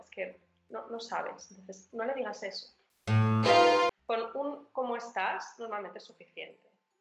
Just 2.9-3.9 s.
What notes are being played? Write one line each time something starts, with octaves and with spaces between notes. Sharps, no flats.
A2
D#4 F4 G4 B4 F5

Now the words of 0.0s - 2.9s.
Es que no, no sabes, entonces no le digas eso.